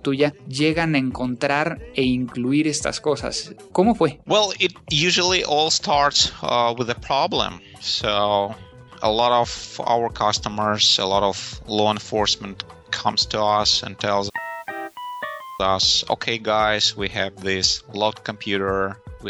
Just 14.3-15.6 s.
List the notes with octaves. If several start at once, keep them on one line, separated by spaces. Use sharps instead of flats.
E5 A#5
E4 G4 D#5 G5
B5
D5 D#5 C#6 D6
C6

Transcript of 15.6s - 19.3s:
us, okay, guys, we have this locked computer.